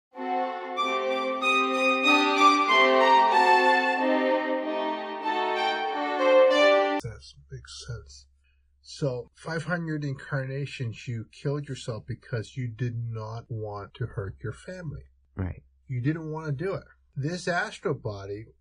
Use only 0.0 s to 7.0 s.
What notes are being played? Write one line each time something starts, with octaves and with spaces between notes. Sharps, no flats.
C4 F#4 A4
A3 C4 G4 D6
D6
C4 G4 D#6
D#6
D4 G4 D#6
D6
A3 C4 G4 C6
A#5
C4 F#4 A4 A5
C4 D#4 G4
A3 D#4 G4
A3 D#4 F#4 A4 A5
G5
D4 F#4 A4
C5
D4 G4 D5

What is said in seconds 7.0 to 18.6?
sense. Makes sense. So, 500 incarnations, you killed yourself because you did not want to hurt your family. Right. You didn't want to do it. This astral body,